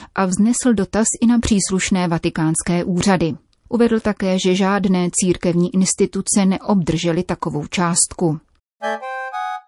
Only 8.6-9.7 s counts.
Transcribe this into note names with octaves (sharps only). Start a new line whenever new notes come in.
A3 D5 E5 G#5 G6
C5 G5
F#5 G#5 D#6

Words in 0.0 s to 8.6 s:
a vznesl dotaz i na příslušné vatikánské úřady. Uvedl také, že žádné církevní instituce neobdržely takovou částku.